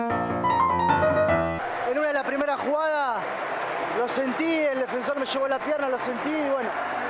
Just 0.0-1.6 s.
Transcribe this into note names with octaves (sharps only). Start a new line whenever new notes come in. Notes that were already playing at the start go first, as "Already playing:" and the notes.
Already playing: A#3
A#1
A#1
B5
F2 A#5
C6
F2 B5
A#5
G1 A5
D#5
G1
D#5
E2 E5